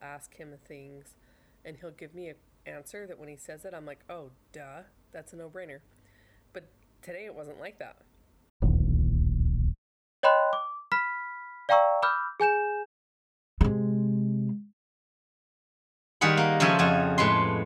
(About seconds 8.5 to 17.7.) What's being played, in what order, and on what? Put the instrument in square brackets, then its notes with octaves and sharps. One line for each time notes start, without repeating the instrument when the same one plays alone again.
[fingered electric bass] D1 A#1 D#2
[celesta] C#5 D#5 G5 B5 C6 F#6
D6
B5 F6 B6
D5 F5 G5 A#5 C#6 E6
B5 D6 E6 F6 G6
G#4 G#5 G6 E7
[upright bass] C3 G#3
[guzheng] D#3 G3 G#4 F#5 B5
A#3
C#3 F3 A4 E5 G#5
F2 F#4 G#5
A2 G#3 B4 C6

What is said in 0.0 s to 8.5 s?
ask him things and he'll give me an answer that when he says it I'm like, "Oh, duh, that's a no-brainer." But today it wasn't like that.